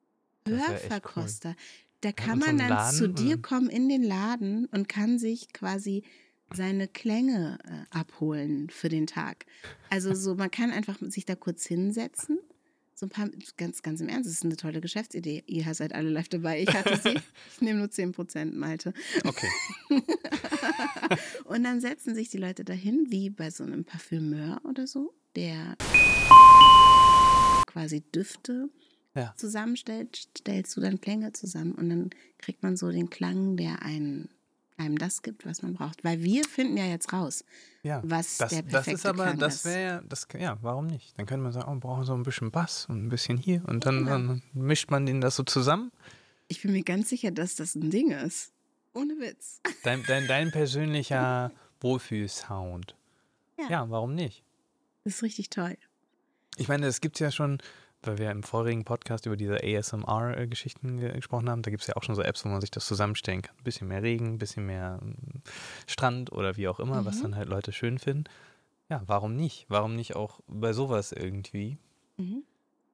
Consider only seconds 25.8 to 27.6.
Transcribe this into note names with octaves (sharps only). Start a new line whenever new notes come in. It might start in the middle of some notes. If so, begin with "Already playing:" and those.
D#7
C6
F#7